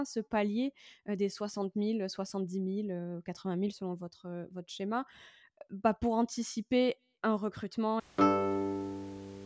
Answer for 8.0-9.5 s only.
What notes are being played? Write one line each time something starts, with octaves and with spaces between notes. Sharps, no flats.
G2 A4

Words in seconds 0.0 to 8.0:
ce palier des 60 000 70 000 80 000 selon votre votre schéma bah, pour anticiper un recrutement